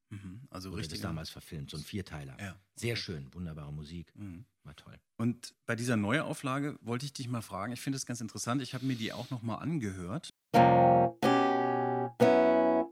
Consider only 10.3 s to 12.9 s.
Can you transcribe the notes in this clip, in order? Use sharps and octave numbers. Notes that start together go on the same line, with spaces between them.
F2 C3 G3 A#3 C#4
B2 C#4 G4
F#2 B3 C#4 E4